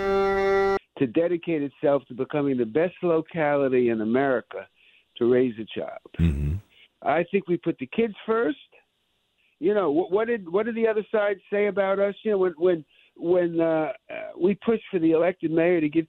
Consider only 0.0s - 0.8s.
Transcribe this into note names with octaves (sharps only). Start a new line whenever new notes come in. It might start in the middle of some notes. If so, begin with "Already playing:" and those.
Already playing: G3
G3